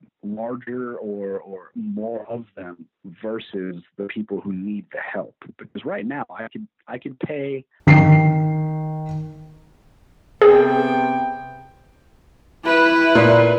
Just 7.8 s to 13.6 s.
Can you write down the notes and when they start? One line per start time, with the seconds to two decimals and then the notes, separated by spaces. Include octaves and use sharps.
7.87 D#3 C7
10.42 C3 B3 G#4 G5
12.64 E4 B4
13.15 A#2